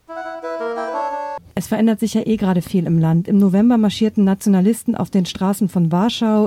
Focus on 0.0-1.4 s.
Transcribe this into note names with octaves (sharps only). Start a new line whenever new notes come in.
E4
F#5
E4
E4 B4
A#3 A#4
E4 G5
B4
D4 C#5
D4